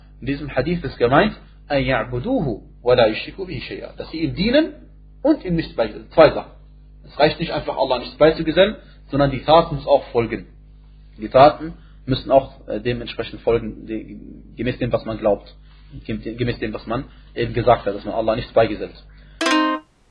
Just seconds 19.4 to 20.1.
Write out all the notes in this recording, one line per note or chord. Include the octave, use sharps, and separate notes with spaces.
C4 D#4 E4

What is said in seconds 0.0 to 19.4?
in diesem Hadith ist gemeint, dass sie ihm dienen und ihm nichts beigesellen. Zwei Sachen. Es reicht nicht einfach Allah nichts beizugesellen, sondern die Taten muss auch folgen. Die Taten müssen auch äh, dementsprechend folgen, gemäß dem, was man glaubt. Gemäß dem, was man eben gesagt hat, dass man Allah nichts beigesetzt.